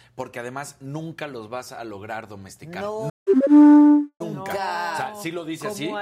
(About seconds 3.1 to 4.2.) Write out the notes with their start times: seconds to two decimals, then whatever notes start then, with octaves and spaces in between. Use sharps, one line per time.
3.28 G4
3.35 C4
3.42 C#5
3.49 D4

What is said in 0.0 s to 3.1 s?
porque además nunca los vas a lograr domesticar, Nunca.